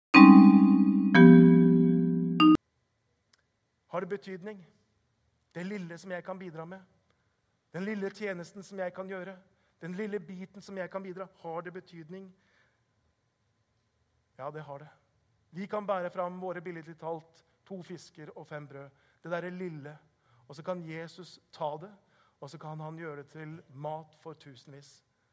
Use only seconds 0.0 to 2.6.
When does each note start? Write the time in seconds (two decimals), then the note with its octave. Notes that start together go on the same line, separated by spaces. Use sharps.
0.14 G3 G#3 C4 C#4 D#4
1.15 F3 B3 G4
2.40 D#4